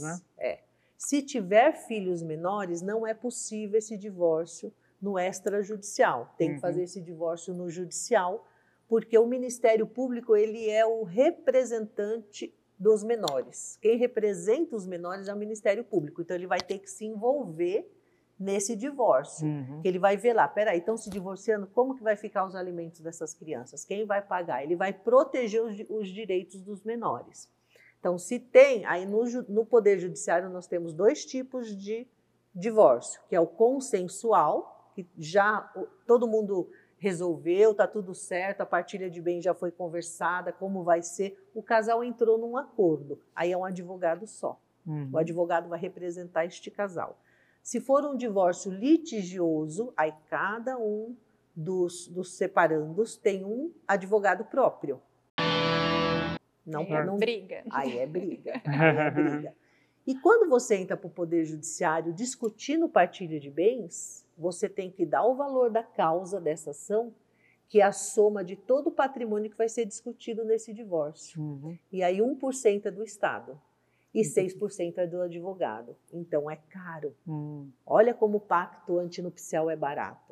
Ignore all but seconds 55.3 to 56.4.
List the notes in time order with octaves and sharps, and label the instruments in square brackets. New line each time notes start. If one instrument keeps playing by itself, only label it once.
[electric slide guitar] E2 D4 [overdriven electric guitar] E3